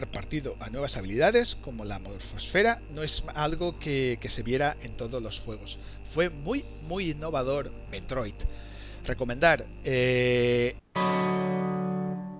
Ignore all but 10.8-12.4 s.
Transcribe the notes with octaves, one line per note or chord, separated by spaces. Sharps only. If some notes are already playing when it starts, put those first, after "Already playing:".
D3 F#3 C#5 D#5 B5